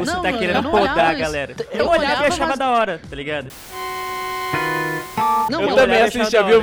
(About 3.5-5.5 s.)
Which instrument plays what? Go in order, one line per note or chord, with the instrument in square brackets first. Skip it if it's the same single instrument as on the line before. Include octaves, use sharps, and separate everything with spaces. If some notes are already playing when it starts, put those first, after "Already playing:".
[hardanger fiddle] F#4 C6
[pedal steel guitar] D#3 F4 B4
[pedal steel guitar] A3 A#3 D6 [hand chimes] A5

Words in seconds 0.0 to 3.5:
você Não, tá querendo podar isso. galera. Eu Eu, olhava e olhava, achava mas- da hora, tá ligado?